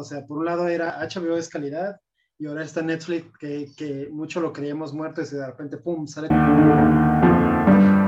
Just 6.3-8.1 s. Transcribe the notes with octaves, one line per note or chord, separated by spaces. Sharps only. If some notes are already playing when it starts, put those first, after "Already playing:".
Already playing: D#2 D3 D#3
D3
D#3
D3
D#2 D#3
F2 F3
G2 G3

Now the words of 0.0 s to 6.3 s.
O sea, por un lado era HBO es calidad y ahora está Netflix que, que mucho lo creíamos muerto y de repente, ¡pum!, sale